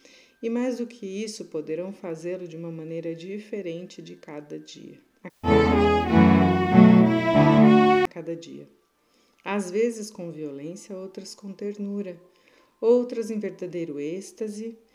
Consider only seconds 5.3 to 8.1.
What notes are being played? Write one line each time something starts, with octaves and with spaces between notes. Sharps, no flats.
E2 C#3 G#3 A4
G#4
F#2 E3 A3 F#4
B2 F#3 A3
E4
D2 D3 A3
F#4